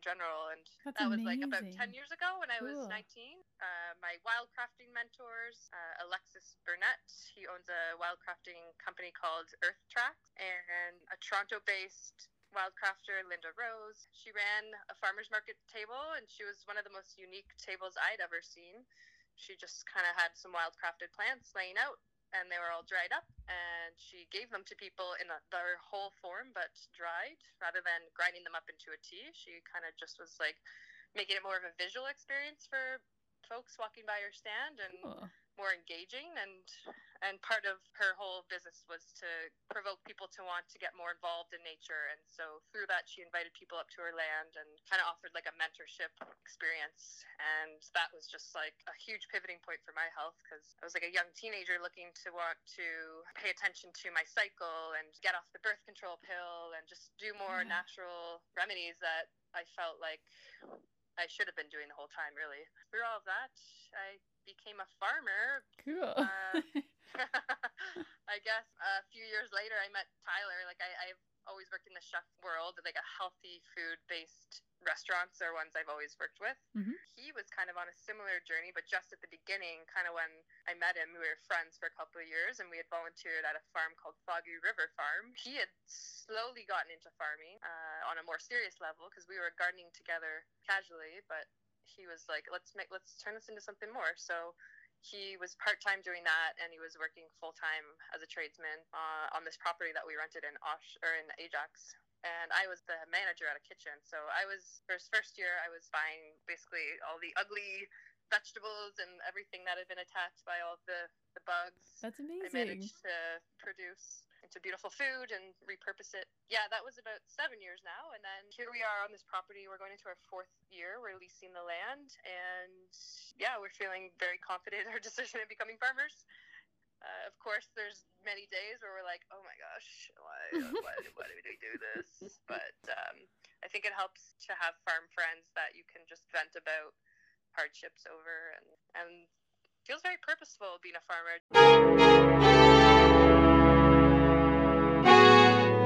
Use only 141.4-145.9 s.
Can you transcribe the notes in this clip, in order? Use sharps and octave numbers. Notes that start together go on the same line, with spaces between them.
C#2 C#3 E3 G#4 A#4
G#4 A#4
G4 A4
A2 F#3 B3 F#4 G#4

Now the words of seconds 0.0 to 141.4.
general. And That's that was like about 10 years ago when I was 19. Uh, my wildcrafting mentors, uh, Alexis Burnett, he owns a wildcrafting company called Earth Tracks, and a Toronto based wildcrafter Linda Rose. She ran a farmer's market table, and she was one of the most unique tables I'd ever seen. She just kind of had some wildcrafted plants laying out and they were all dried up and she gave them to people in their whole form but dried. Rather than grinding them up into a tea she kind of just was like making it more of a visual experience for folks walking by her stand and cool more engaging and and part of her whole business was to provoke people to want to get more involved in nature and so through that she invited people up to her land and kind of offered like a mentorship experience and that was just like a huge pivoting point for my health because I was like a young teenager looking to want to pay attention to my cycle and get off the birth control pill and just do more yeah. natural remedies that I felt like I should have been doing the whole time, really. Through all of that, I became a farmer. Cool. Uh, I guess a few years later, I met Tyler. Like I, I've always worked in the chef world, like a healthy food based restaurants are ones I've always worked with. Mm-hmm. He was kind of on a similar journey, but just at the beginning, kind of when I met him, we were friends for a couple of years and we had volunteered at a farm called Foggy River Farm. He had slowly gotten into farming uh, on a more serious level because we were gardening together casually, but he was like, let's make let's turn this into something more. So he was part time doing that, and he was working full time as a tradesman uh, on this property that we rented in Osh or in Ajax. And I was the manager at a kitchen. So I was for his first year, I was buying basically all the ugly vegetables and everything that had been attacked by all the the bugs. That's amazing. I managed to produce into beautiful food and repurpose it. Yeah, that was about seven years now. And then here we are on this property. We're going into our fourth year. We're leasing the land. And yeah, we're feeling very confident in our decision in becoming farmers. Uh, of course, there's many days where we're like, oh my gosh, why, why, why do we do this? But um, I think it helps to have farm friends that you can just vent about hardships over and, and feels very purposeful being a farmer.